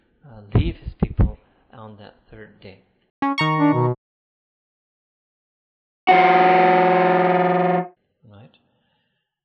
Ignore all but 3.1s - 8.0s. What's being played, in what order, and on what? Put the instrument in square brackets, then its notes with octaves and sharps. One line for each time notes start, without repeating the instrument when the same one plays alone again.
[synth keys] C#4
D#3 A#5 C#6
[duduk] D4
B2
[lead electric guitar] F3 F#4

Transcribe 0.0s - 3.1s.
uh, leave his people on that third day.